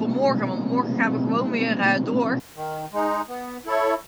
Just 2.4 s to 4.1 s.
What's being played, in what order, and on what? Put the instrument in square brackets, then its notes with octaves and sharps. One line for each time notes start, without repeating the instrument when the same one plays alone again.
[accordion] D#3
G#3 D#4
B3
E4 A4 C#5